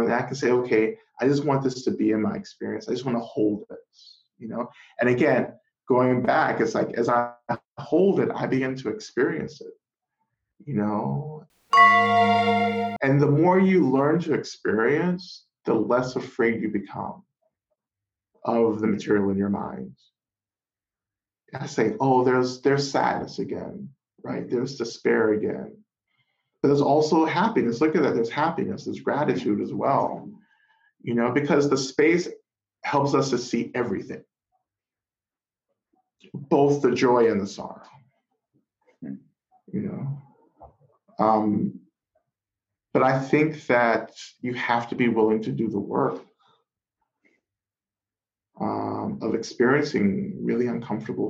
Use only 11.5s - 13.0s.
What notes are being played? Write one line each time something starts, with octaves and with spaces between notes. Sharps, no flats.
G#2 A#4 F5 C#6 B6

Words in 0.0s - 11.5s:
and i can say okay i just want this to be in my experience i just want to hold it you know and again going back, it's like as I hold it, I begin to experience it. You know,